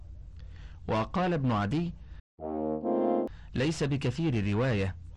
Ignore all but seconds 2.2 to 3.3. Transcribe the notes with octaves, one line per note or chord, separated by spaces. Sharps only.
D#2
C#3 A3 A#3 C4 D#4 F4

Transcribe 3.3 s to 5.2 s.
ليس بكثير الرواية